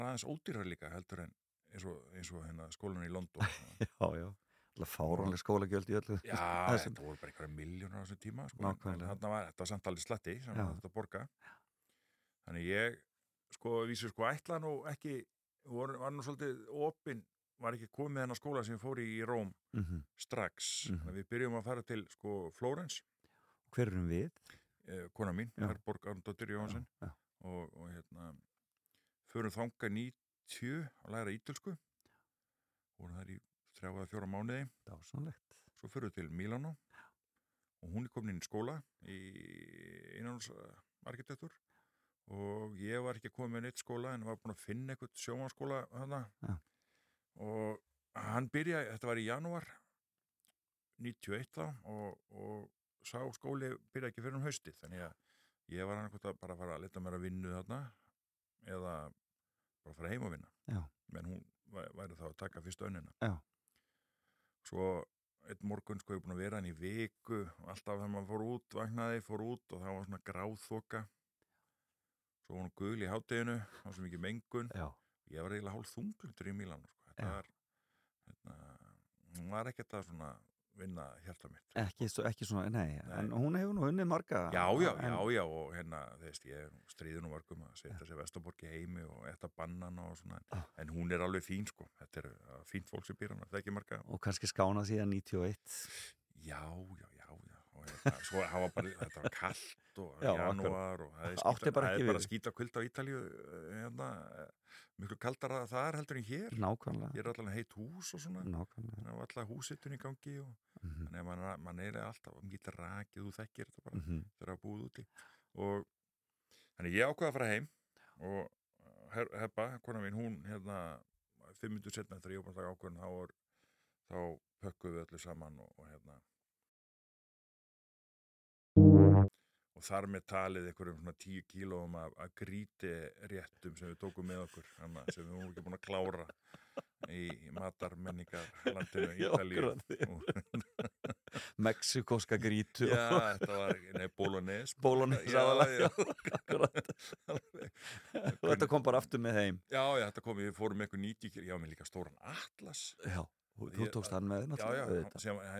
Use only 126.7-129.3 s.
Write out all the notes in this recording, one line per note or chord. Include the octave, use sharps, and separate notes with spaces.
G2 D#3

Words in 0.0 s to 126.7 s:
aðeins ódýrar líka heldur en eins og, eins og hérna skólan í London. Já, já. Fáránlega skólagjöld í öllu. Já, þetta voru bara einhverja miljónar á þessum tíma sko, þetta var samt alveg slatti sem Já. þetta borga þannig ég sko, vísu sko ætla nú ekki var, var nú svolítið opinn var ekki komið hennar skóla sem ég fór í Róm Mhm. strax, Mhm. þannig að við byrjum að fara til sko Flórens, Hver erum við? eh, kona mín Já. Herborg Arndóttir Jóhansson Já, og, og hérna förum þanga 90 að læra ítölsku vorum þar í þrjá eða fjóra mánuði dásanlegt. svo fyrir til Milano og hún er komin inn í skóla í innanús arkitektur og ég var ekki komin með neitt skóla en var búin að finna eitthvað sjómanskóla Já. og hann byrjaði, þetta var í janúar 91 þá og, og sá skóli byrjaði ekki fyrir um hausti þannig að ég var hann að bara fara að leta mér að vinnu þarna eða bara fara heim að vinna Já. menn hún væ- væri þá að taka fyrst önnina Já. Svo einn morgun sko ég búin að vera hann í viku og alltaf þegar maður fór út, vaknaði, fór út og það var svona gráþoka svo var hann gul í hátteginu það var svo mikið mengun Já, ég var eiginlega hálf þunglutur í Mílan sko. þetta Já. var hérna, hún var ekkert að svona vinna hjarta mitt ekki, svo- ekki svona, nei, Nei. en hún hefur nú unnið marga. Já, já, en, já, já, og hérna, þú veist, ég stríður nú vargum að setja sér Vesturborg í heimi og etta bannana og svona, Ah. en hún er alveg fín, sko, þetta er fínt fólk sem býr hana, það er ekki marga, Og kannski skána síðan 91. já, já, já, já, og hérna, svo það var bara, þetta var kallt og Já, janúar og það er skýta, bara það er bara skýta kvöld á Ítalju, hérna, eh, miklu kaldara þar heldur en hér, Nákvæmlega. hér er allavega heitt hús og svona, Nákvæmlega. þannig að alltaf húsittun í gangi og Mhm. þannig að mann man er alltaf mikið rakið, þú þekkir þetta bara Mhm. þegar að búið úti og þannig ég ákveða að fara heim og her, Heppa, kona mín, hún hérna, fimm minntur setna að ég var að taka ákveðin þá, var- þá pökkuðu öllu saman og, og hérna